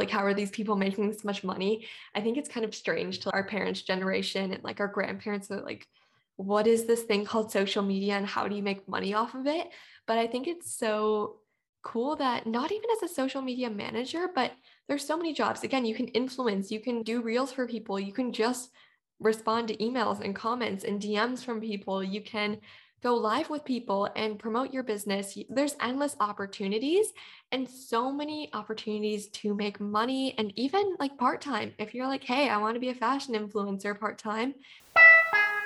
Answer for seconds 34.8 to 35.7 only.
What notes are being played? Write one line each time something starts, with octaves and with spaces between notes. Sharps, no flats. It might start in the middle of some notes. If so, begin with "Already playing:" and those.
E5
G#4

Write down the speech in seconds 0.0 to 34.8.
Like, how are these people making this much money? I think it's kind of strange to our parents' generation and like our grandparents are like, what is this thing called social media and how do you make money off of it? But I think it's so cool that not even as a social media manager, but there's so many jobs. Again, you can influence, you can do reels for people, you can just respond to emails and comments and DMs from people, you can go live with people and promote your business. There's endless opportunities and so many opportunities to make money and even like part time. If you're like, hey, I want to be a fashion influencer part time,